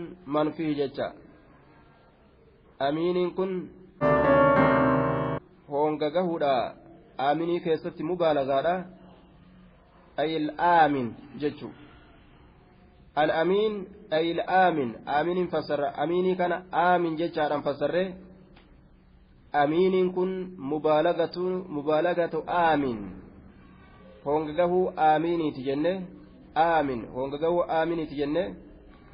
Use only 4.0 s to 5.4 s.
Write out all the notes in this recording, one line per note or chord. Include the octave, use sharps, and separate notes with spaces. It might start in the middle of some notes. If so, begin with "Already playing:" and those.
Already playing: D2 C3 D#3 D4
D4
C#4
C3 D#3 C4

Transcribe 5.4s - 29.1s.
honga gahuudha. Aaminii keessatti mubaalagaadha ay jechu. Al al'amiin ay ilaamin aaminiin fasarra aminii kana aamin jechaadhaan fassarree amiiniin kun mubaalagatu aamin. Honga gahuu aaminiiti jenne. Aamin honga gahuu aaminiiti jenne.